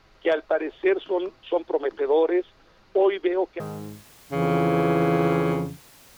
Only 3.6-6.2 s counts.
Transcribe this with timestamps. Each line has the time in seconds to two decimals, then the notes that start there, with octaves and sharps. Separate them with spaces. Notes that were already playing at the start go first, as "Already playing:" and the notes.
Already playing: G#2 D#3
4.31 F2 C#3 E3